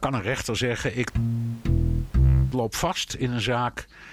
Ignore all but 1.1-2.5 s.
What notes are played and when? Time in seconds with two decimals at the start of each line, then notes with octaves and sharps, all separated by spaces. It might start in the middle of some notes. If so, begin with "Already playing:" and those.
1.15 A#2
1.65 E1
2.14 C2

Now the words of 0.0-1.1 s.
kan een rechter zeggen: ik